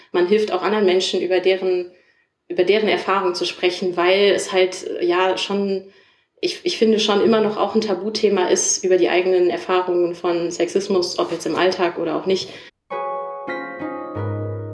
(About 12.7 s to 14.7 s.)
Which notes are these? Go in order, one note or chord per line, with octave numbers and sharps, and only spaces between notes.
F#4 G#4 B4 C#5 G#5 C#6
C#4 F4 C5 F6 A#6 B6
C#4 D#4
G#2 A#4 B4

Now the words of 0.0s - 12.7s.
man hilft auch anderen Menschen über deren über deren Erfahrung zu sprechen, weil es halt ja schon, ich, ich finde schon immer noch auch ein Tabuthema ist, über die eigenen Erfahrungen von Sexismus, ob jetzt im Alltag oder auch nicht,